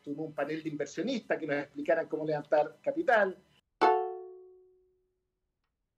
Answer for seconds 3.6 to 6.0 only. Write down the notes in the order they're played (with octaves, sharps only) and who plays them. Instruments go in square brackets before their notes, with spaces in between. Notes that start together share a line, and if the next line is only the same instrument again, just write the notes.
[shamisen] F#4 A4 F5